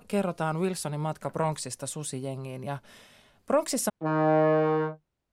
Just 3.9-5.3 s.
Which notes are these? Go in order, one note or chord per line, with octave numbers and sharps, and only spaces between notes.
D#3